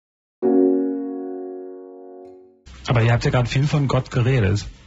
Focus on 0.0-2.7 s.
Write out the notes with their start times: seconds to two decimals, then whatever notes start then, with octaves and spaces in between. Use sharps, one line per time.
0.42 A#3 C#4 F#4